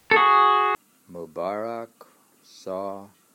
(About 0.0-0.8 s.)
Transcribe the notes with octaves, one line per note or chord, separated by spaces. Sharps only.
A4
F#4 G#4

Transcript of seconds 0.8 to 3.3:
Mubarak saw